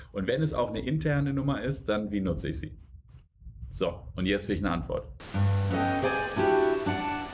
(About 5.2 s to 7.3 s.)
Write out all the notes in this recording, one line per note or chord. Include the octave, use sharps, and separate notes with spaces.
G2
B3 C#4 A4 D#5 G5
G#4 C5 D5 G5 G#5
D4 E4 F#4 G4
D4 D5 F#5 A5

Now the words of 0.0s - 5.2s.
Und wenn es auch eine interne Nummer ist, dann wie nutze ich sie? So, und jetzt will ich eine Antwort.